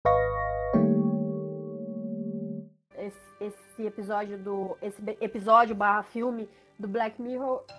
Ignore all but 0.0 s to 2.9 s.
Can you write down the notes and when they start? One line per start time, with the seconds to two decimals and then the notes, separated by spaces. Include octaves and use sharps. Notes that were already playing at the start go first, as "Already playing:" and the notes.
0.05 G#1 B4 D#5 F5 C#6 A#6
0.73 D#3 G3 A3 A#3 G4 C#5